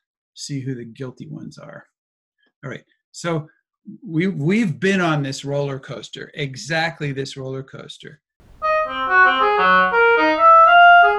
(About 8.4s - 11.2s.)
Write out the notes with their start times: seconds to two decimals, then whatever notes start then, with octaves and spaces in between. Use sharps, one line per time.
8.63 D#5
8.88 C4
9.09 F#4
9.25 C4
9.41 G#4
9.58 F#3
9.92 A#4
10.17 D#4
10.38 E5
10.67 F5
11.03 G#4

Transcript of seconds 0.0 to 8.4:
see who the guilty ones are. All right. So we we've been on this roller coaster, exactly this roller coaster.